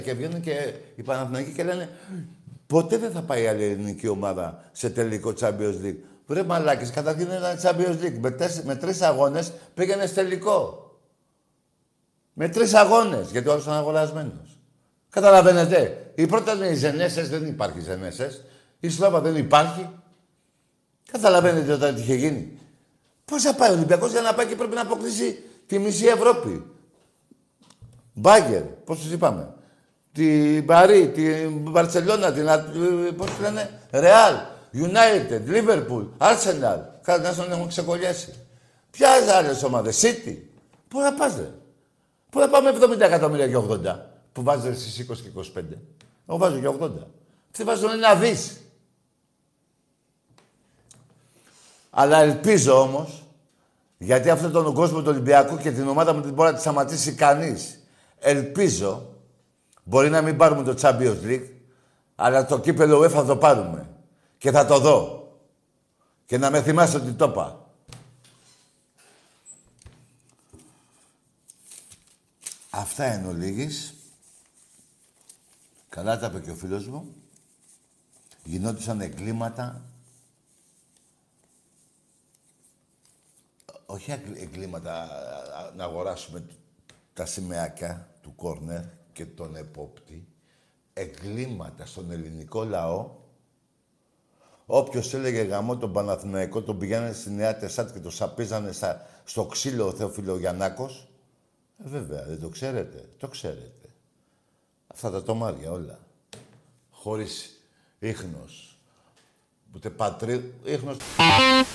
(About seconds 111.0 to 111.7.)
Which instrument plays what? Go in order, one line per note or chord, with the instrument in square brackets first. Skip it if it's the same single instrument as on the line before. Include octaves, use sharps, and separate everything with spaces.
[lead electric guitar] E3
G2
C4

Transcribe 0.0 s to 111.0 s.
και βγαίνουν και οι Παναθηναϊκοί και λένε ποτέ δεν θα πάει άλλη ελληνική ομάδα σε τελικό Champions League. Βρε μαλάκες, καταρχήν ήταν Champions League. Με, τέσσερι, με τρεις αγώνες πήγαινε σε τελικό. Με τρεις αγώνες, γιατί ο άλλος ήταν αγορασμένος. Καταλαβαίνετε. Η πρώτα είναι οι Ζενέσες, δεν υπάρχει Ζενέσες. Η Σλάβα δεν υπάρχει. Καταλαβαίνετε όταν τι είχε γίνει. Πώς θα πάει ο Ολυμπιακός για να πάει και πρέπει να αποκτήσει τη μισή Ευρώπη; Μπάγκερ, πώς τους είπαμε; Την Παρί, την Μπαρσελόνα, την... Α- πώς τη λένε, Ρεάλ, United, Liverpool, Arsenal. Κάτι να τον έχουν ξεκολλιάσει. Ποια άλλες ομάδες, City. Πού να πας, ρε. Πού να πάμε 70 εκατομμύρια και 80, που βάζετε στις 20 και 25. Εγώ βάζω και 80. Τι βάζω ένα δις. Αλλά ελπίζω όμως, γιατί αυτόν τον κόσμο του Ολυμπιακού και την ομάδα μου δεν μπορεί να τη σταματήσει κανείς. Ελπίζω, μπορεί να μην πάρουμε το Champions League, αλλά το κύπελο UEFA θα το πάρουμε. Και θα το δω. Και να με θυμάσαι ότι το είπα. Αυτά εν ολίγης. Καλά τα είπε και ο φίλος μου. Γινόντουσαν εγκλήματα. Όχι αγκλ- εγκλήματα α, α, να αγοράσουμε τα σημαίακια του κόρνερ και τον επόπτη. Εγκλήματα στον ελληνικό λαό. Όποιος έλεγε γαμό τον Παναθηναϊκό, τον πηγαίνανε στη Νέα Τεσσάτ και το σαπίζανε στα, στο ξύλο ο Θεόφιλο Γιαννάκος. Ε, βέβαια, δεν το ξέρετε. Το ξέρετε. Αυτά τα τομάρια όλα. Χωρίς ίχνος. Ούτε πατρί... Ίχνος